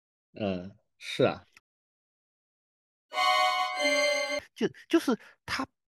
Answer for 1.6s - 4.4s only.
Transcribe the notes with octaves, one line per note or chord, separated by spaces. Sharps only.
D#5 F#5 C6 C#6 F#6
C#4 D5 G6 C7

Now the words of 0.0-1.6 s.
嗯，是啊，